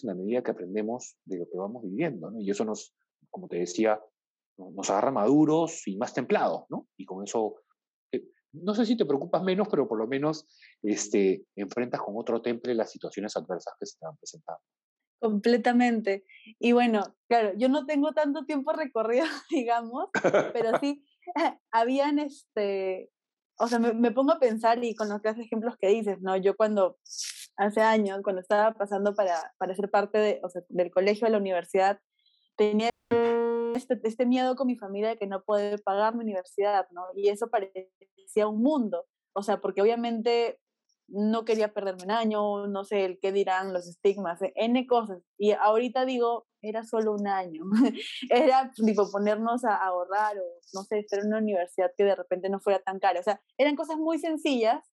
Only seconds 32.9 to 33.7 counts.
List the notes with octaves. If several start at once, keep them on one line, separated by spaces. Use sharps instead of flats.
A#3